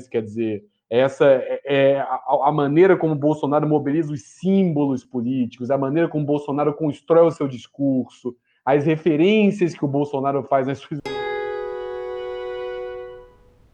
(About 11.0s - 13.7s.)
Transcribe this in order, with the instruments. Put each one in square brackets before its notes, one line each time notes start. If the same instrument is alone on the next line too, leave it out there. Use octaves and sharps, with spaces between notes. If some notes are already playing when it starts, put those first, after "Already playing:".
[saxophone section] F#4 B4 [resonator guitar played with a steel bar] G#4